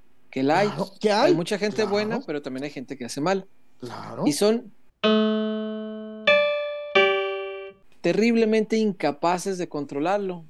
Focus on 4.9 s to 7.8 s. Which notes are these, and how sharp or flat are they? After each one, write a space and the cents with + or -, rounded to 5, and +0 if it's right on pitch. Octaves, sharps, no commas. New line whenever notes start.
A3 -30 D#6 +30
D5 +0 A5 -30
G4 -10 D5 -25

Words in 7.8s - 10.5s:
terriblemente incapaces de controlarlo.